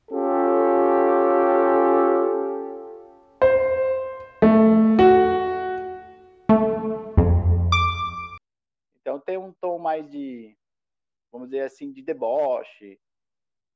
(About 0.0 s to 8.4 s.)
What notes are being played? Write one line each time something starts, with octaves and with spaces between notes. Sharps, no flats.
C#4 F4 G4 A4
C5
A3
F#4
A3
F2
D6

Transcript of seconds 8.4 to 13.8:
Então tem um tom mais de, vamos dizer assim, de deboche.